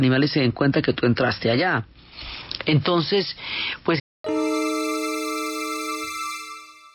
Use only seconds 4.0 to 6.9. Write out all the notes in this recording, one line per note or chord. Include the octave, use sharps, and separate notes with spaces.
D#4 A4 D#5 D6 E6 C7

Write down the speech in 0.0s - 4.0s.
animales se den cuenta que tú entraste allá. Entonces, pues